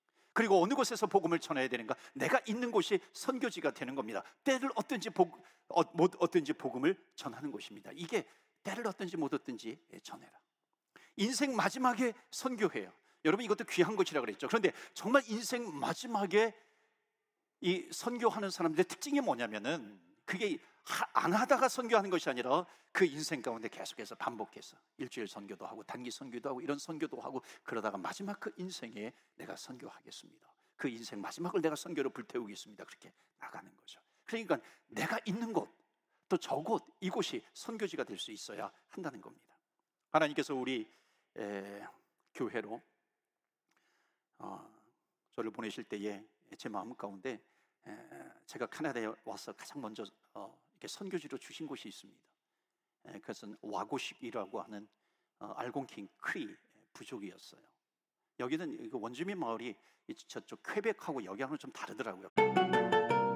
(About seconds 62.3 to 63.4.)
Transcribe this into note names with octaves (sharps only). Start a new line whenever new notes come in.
C2 A4
F#3 F#4
A#2 A4
A#2 A4
C2 A#4